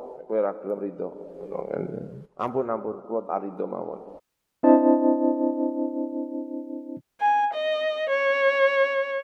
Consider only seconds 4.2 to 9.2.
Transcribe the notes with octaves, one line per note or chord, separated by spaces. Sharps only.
C4 D4 E4 C5 D#5 A5
G#5
D#5
C#5